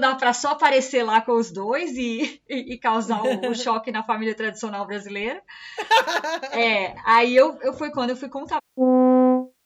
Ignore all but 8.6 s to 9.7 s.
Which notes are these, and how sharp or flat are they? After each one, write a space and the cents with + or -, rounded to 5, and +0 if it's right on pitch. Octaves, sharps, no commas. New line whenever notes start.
C4 -45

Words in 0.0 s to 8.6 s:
dá para só aparecer lá com os dois e, e, e causar o, o, choque na família tradicional brasileira. É, aí eu, eu foi quando eu fui contar